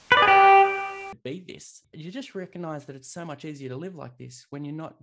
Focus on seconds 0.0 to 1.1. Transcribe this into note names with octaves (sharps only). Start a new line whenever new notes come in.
B4
D5
G#4
G4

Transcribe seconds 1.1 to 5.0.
be this. You just recognize that it's so much easier to live like this when you're not